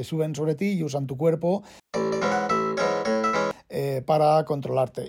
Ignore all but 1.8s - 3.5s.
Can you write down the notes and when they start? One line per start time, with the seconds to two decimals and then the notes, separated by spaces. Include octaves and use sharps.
1.94 A1 D5
2.12 D5
2.22 G#2 E3 G#3 C#4
2.32 F#5
2.49 A1 E5
2.77 G#2 E3 G#3 C#4 C#5
3.05 A2 C#5
3.24 E5
3.33 E3 G#3 C#4